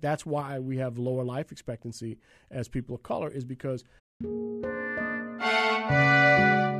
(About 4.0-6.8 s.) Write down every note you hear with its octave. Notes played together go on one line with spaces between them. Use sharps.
A#3 G#4
D4 C5
A#3 D#5
A3 F5 F#5
C#3 B4 D5 F#5
G#3 F#4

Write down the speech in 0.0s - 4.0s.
That's why we have lower life expectancy as people of color is because